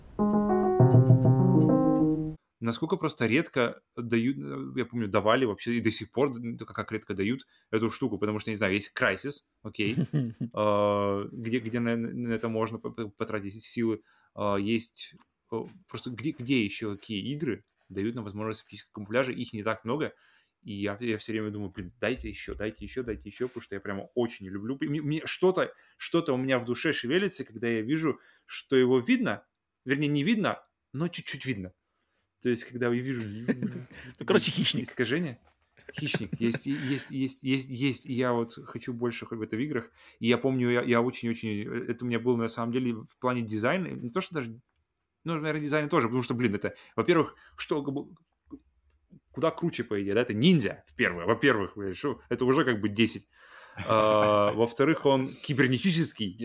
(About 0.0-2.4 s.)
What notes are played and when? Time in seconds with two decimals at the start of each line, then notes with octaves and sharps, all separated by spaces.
0.19 G#3
0.33 G#3
0.49 F#4
0.63 F#4
0.80 C3
0.94 C3
1.10 C3
1.25 C3
1.39 F#3
1.54 D#3
1.69 C4
1.84 D#3
2.00 D#3
2.15 D#3